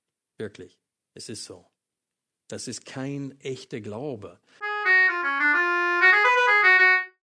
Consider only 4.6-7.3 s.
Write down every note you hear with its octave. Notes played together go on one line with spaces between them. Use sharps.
G#4
F#4
F4
C#4
D4
F4
F#4
G#4
B4
B4
G#4
F#4
F#4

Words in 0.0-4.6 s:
Wirklich. Es ist so. Das ist kein echter Glaube.